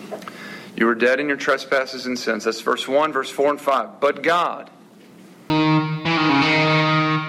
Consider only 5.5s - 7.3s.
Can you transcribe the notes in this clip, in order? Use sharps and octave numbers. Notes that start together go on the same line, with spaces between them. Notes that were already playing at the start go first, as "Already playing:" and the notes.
Already playing: D#3
E3
D#3
C#3
D#3